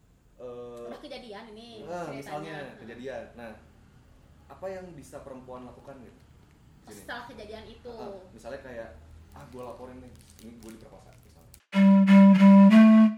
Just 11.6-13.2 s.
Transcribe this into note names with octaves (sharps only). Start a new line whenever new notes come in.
G3
G3
F#3
G3
A3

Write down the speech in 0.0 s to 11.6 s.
udah kejadian ini nah, ceritanya misalnya Nah. kejadian nah apa yang bisa perempuan lakukan gitu setelah kejadian itu Ah, misalnya kayak ah gue laporin nih ini gue diperkosa